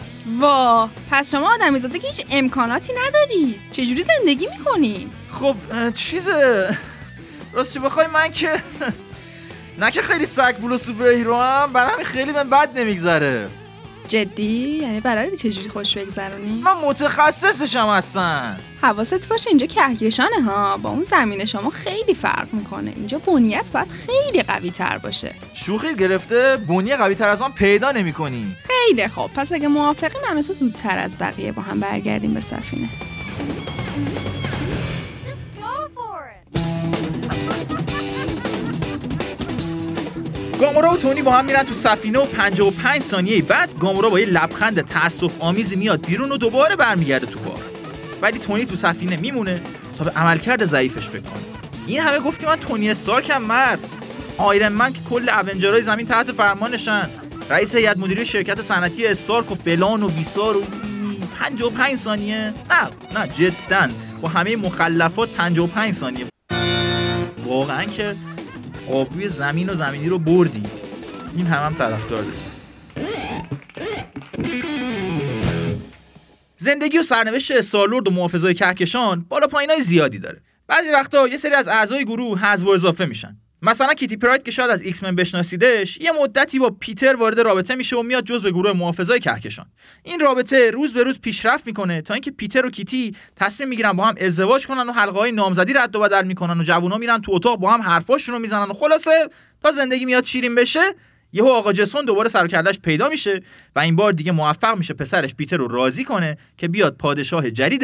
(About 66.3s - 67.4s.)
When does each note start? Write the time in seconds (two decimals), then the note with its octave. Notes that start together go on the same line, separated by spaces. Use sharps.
66.51 F2 A#2 F3 F#4 D5 F#5